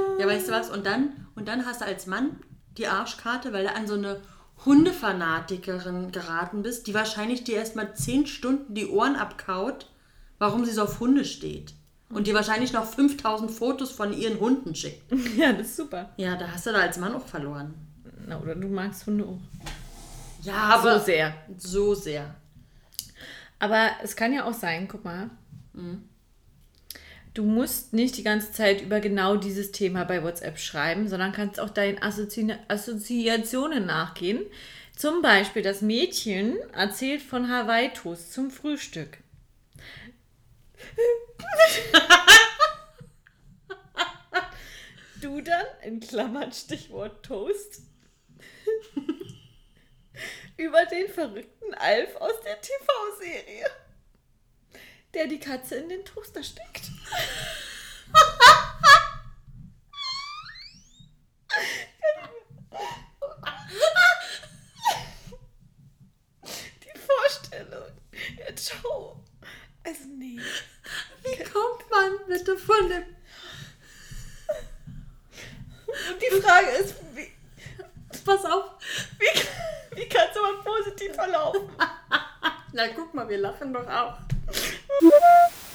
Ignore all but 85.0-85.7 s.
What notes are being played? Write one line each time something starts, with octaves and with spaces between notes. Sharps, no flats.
E4
D5
F5